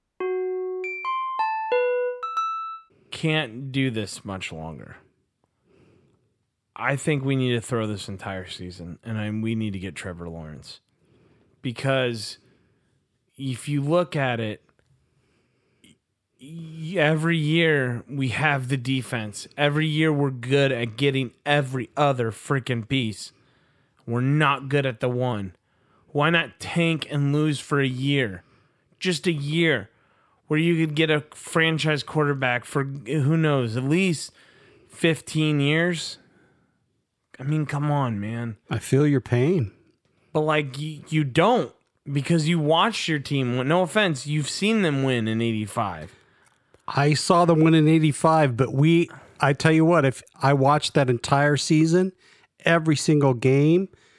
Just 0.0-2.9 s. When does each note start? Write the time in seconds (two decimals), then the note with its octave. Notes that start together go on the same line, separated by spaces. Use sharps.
0.20 F#4
0.84 D7
1.05 C6
1.39 A5
1.72 B4
2.23 E6
2.37 E6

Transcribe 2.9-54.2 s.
can't do this much longer. I think we need to throw this entire season, and I, we need to get Trevor Lawrence because if you look at it, every year we have the defense. Every year we're good at getting every other freaking piece. We're not good at the one. Why not tank and lose for a year? Just a year where you could get a franchise quarterback for who knows, at least 15 years. I mean, come on, man. I feel your pain. But like you, you don't because you watched your team. No offense, you've seen them win in 85. I saw the win in 85, but we, I tell you what, if I watched that entire season, every single game,